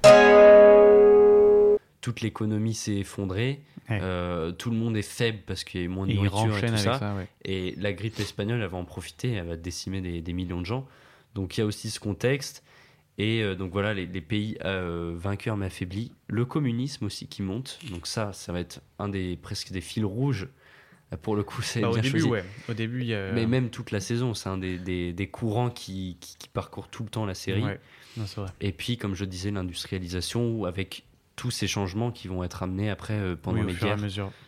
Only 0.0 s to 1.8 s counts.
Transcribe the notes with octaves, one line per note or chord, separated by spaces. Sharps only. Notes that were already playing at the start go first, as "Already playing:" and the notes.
G#3 B3 C#4 G#4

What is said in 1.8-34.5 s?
toute l'économie s'est effondrée. Ouais. Euh, tout le monde est faible parce qu'il y a moins de Et nourriture et tout ça. ça, ouais. Et la grippe espagnole, elle va en profiter, elle va décimer des, des millions de gens. Donc il y a aussi ce contexte. Et donc voilà, les, les pays vainqueurs mais affaiblis. Le communisme aussi qui monte. Donc ça, ça va être un des presque des fils rouges. Pour le coup, c'est Bah, au bien début, choisi. ouais. Au début, il y a. Mais même toute la saison, c'est un des, des, des courants qui, qui, qui parcourent tout le temps la série. Ouais. Non, c'est vrai. Et puis, comme je disais, l'industrialisation, avec tous ces changements qui vont être amenés après euh, pendant Oui, au les guerres mesure.